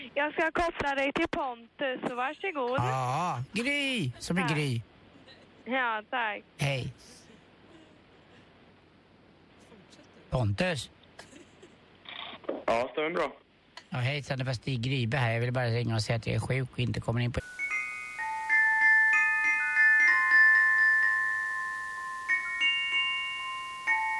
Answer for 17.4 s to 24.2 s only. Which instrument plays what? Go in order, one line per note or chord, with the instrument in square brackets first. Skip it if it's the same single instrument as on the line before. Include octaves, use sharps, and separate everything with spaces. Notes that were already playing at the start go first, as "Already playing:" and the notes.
Already playing: [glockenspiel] F#6
C#7
D#6 C7 D#7
A5 A#6
A6 C7
A5
A6 C7
D#6 C7 D#7
C7 D#7
F#6
A6 C7
C7
C6 A#6
A6
C6 A#6
A6
C6 A#6
C6
C6
A#6 C#7
F6
C#7 F7
C6 C#7 F7
C6
A5 A#6 C#7